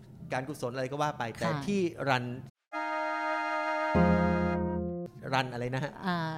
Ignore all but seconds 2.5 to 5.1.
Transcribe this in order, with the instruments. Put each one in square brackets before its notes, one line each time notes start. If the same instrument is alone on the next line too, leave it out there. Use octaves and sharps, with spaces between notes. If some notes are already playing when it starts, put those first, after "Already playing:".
[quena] D#4 [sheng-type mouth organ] D#5 F5 G#5
[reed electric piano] E2 G#3 [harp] F3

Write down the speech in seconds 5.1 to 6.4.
รันอะไรนะฮะอ่า